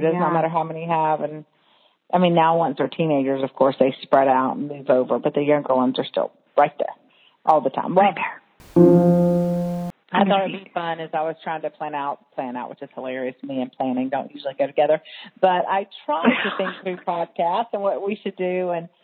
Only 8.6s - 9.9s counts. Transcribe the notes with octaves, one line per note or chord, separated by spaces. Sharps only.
F3